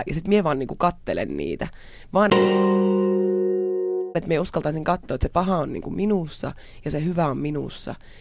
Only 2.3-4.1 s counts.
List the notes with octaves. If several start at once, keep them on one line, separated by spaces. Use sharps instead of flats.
G3 F#4 A#4 C5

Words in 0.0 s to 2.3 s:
ja sitten mie vaan niin kattelen niitä. Vaan